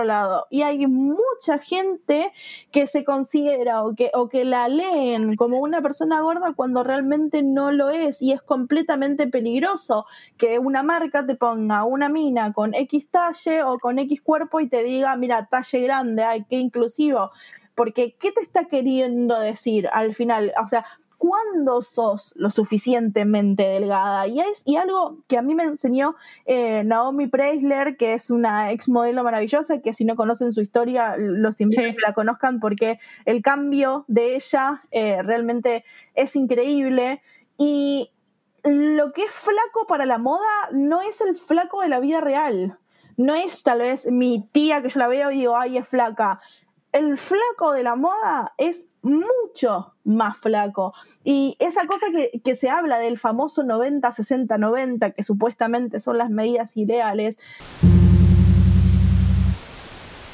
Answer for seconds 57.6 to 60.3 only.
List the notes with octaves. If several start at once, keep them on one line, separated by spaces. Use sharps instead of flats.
C2 F#2 F3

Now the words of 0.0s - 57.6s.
lado. Y hay mucha gente que se considera o que, o que la leen como una persona gorda cuando realmente no lo es. Y es completamente peligroso que una marca te ponga una mina con X talle o con X cuerpo y te diga, mira, talle grande, hay qué inclusivo. Porque, ¿qué te está queriendo decir al final? O sea, ¿cuándo sos lo suficientemente delgada? Y es y algo que a mí me enseñó eh, Naomi Preisler, que es una ex modelo maravillosa, que si no conocen su historia, los invito a que la conozcan porque el cambio de ella eh, realmente es increíble. Y lo que es flaco para la moda no es el flaco de la vida real no es tal vez mi tía que yo la veo y digo, ay, es flaca. El flaco de la moda es mucho más flaco. Y esa cosa que, se habla del famoso 90, 60, 90, que supuestamente son las medidas ideales,